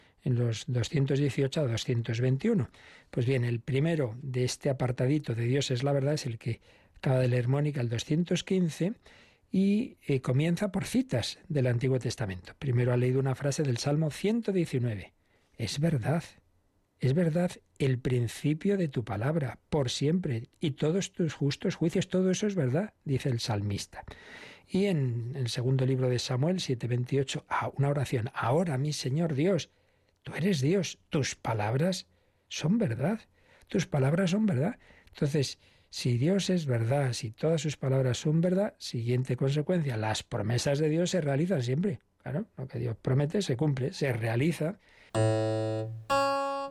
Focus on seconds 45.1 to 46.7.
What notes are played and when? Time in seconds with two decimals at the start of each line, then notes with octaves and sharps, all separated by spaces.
45.15 A2
46.10 C#4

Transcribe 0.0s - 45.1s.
en los 218 a 221. Pues bien, el primero de este apartadito de Dios es la verdad es el que acaba de leer Mónica, el 215, y eh, comienza por citas del Antiguo Testamento. Primero ha leído una frase del Salmo 119. Es verdad, es verdad el principio de tu palabra, por siempre, y todos tus justos juicios, todo eso es verdad, dice el salmista. Y en el segundo libro de Samuel 7:28, una oración, ahora mi Señor Dios, tú eres Dios, tus palabras son verdad, tus palabras son verdad. Entonces, si Dios es verdad, si todas sus palabras son verdad, siguiente consecuencia, las promesas de Dios se realizan siempre. Claro, lo que Dios promete se cumple, se realiza,